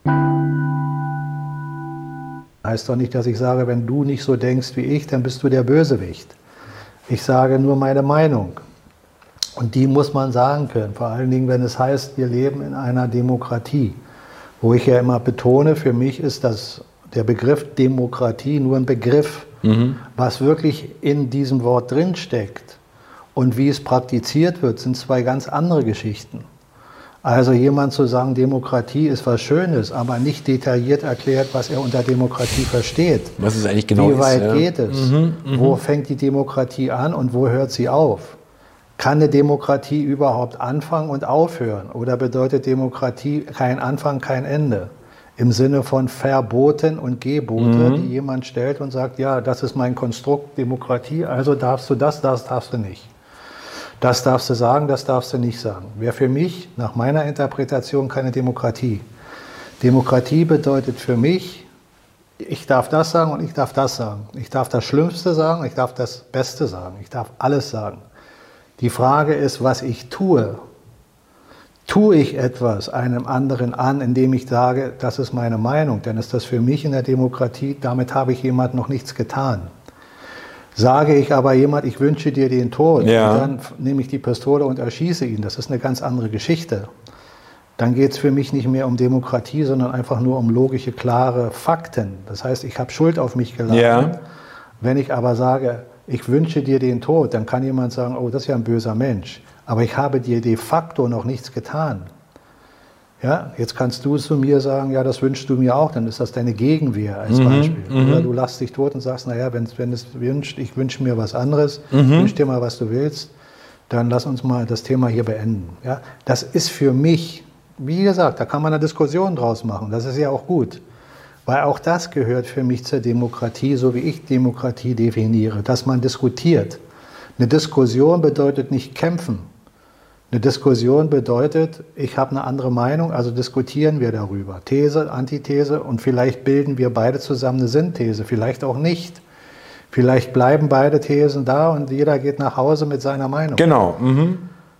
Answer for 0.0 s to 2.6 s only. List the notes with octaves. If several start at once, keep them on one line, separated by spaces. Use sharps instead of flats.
D3 C4 E4 G5 B5 F#6